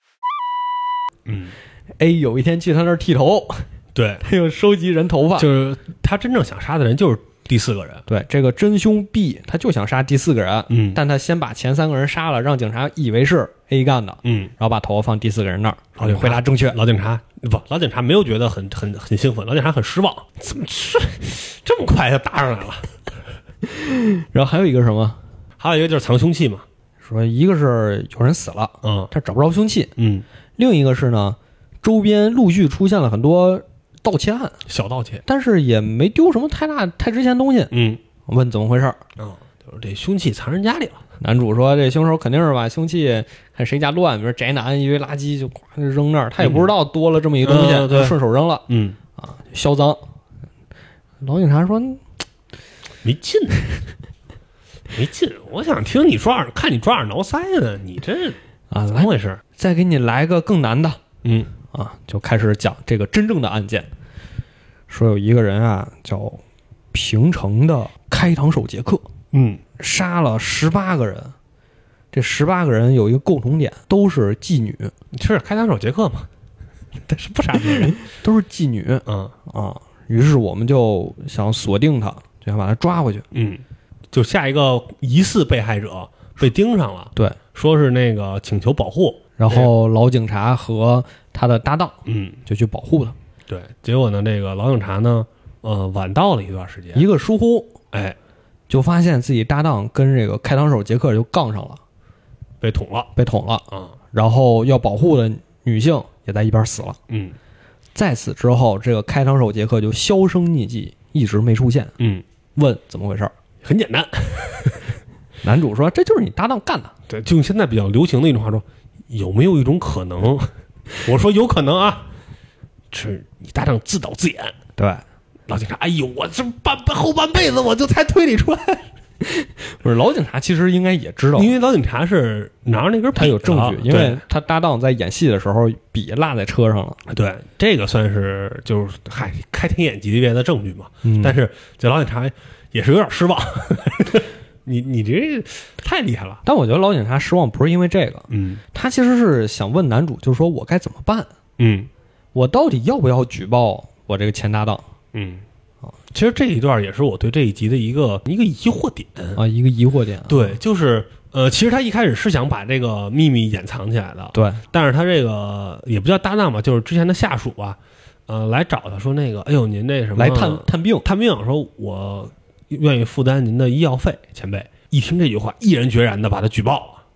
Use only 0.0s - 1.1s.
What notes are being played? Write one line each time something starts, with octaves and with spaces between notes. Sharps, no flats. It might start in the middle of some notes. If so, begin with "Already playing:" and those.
B5
D6
B5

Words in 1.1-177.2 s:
嗯，，A 有一天去他那儿剃头，对，他又收集人头发。就是他真正想杀的人就是第四个人。对，这个真凶 B 他就想杀第四个人，嗯但他先把前三个人杀了，让警察以为是 A 干的，嗯，然后把头发放第四个人那儿。老警察回答正确。老警察不，老警察没有觉得很很很兴奋，老警察很失望，怎么这这么快就答上来了？然后还有一个什么，还有一个就是藏凶器嘛。说一个是有人死了，嗯他找不着凶器；嗯，另一个是呢，周边陆续出现了很多盗窃案，小盗窃。但是也没丢什么太大太值钱东西。嗯问怎么回事儿，嗯，就是这凶器藏人家里了。男主说这凶手肯定是把凶器看谁家乱，比如宅男一堆垃圾就扔那儿，他也不知道多了这么一个东西，嗯就顺手扔了嗯，啊，销赃。老警察说没劲，没劲。我想听你抓耳，看你抓耳挠腮呢，你这啊，怎么回事？再给你来个更难的嗯啊，就开始讲这个真正的案件。说有一个人啊，叫平城的开膛手杰克，嗯杀了十八个人。这十八个人有一个共同点，都是妓女，是开膛手杰克嘛？但是不杀别人。都是妓女嗯啊。于是我们就想锁定他，就想把他抓回去。嗯，就下一个疑似被害者被盯上了，对，说是那个请求保护，然后老警察和他的搭档嗯，就去保护他。对。结果呢，这个老警察呢，呃，晚到了一段时间，一个疏忽，哎，就发现自己搭档跟这个开膛手杰克就杠上了，被捅了被捅了。啊。然后要保护的女性也在一边死了。嗯在此之后，这个开膛手杰克就销声匿迹，一直没出现。嗯，问怎么回事儿？很简单。男主说：“这就是你搭档干的。对，就用现在比较流行的一种话说，有没有一种可能？我说有可能啊，是你搭档自导自演。”对，老警察，哎呦，我这半半后半辈子我就才推理出来，不是老警察，其实应该也知道，因为老警察是拿着那根笔他有证据，因为他搭档在演戏的时候笔落在车上了。对对这个算是就是嗨开天眼级别的证据嘛。嗯但是这老警察也是有点失望，你你这太厉害了，但我觉得老警察失望不是因为这个，嗯他其实是想问男主，就是说我该怎么办？嗯我到底要不要举报我这个前搭档嗯。其实这一段也是我对这一集的一个一个疑惑点，啊？一个疑惑点。对，就是呃，其实他一开始是想把这个秘密掩藏起来的，对，但是他这个也不叫搭档吧，就是之前的下属吧，呃，来找他说那个，哎呦，您那什么来探探病。探病，说我愿意负担您的医药费，前辈一听这句话，毅然决然的把他举报了。